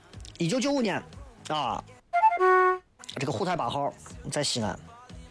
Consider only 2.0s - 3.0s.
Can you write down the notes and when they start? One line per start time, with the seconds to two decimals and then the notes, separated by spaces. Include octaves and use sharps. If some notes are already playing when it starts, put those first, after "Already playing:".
2.13 F5
2.22 A5
2.30 F5
2.39 F#4